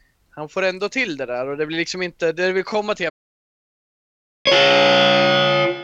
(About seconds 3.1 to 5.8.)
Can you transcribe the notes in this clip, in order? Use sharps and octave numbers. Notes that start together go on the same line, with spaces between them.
F4 C#5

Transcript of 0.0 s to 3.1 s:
han får ändå till det där och det blir liksom inte, det vill komma till